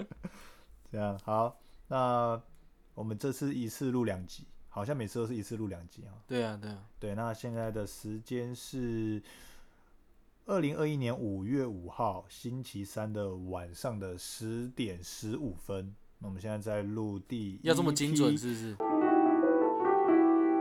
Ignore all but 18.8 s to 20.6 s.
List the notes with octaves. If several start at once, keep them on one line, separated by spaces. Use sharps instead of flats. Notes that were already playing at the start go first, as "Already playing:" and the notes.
Already playing: E4 G4 A4
D#4
F#4
E4
E4
B4
A4
F#4
G4
F#4
E4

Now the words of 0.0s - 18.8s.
这样好，那我们这次一次录两集，好像每次都是一次录两集啊。对啊对啊，对，那现在的时间是二零二一年五月五号星期三的晚上的十点十五分。那我们现在在录第要这么精准是不是？